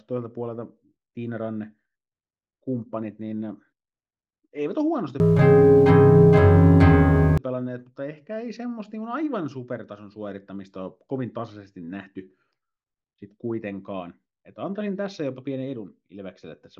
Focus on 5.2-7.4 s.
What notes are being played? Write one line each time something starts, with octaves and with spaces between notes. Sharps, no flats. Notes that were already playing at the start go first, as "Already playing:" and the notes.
Already playing: G#2 E3 D#4
C#3 G#3 C4
G#2 E3 G#3 C4 D#4
F#2 E3 G#3 C4
E2 D#3 F#3 C4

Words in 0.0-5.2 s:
toilta puolelta Tiina Ranne, kumppanit, niin eivät ole huonosti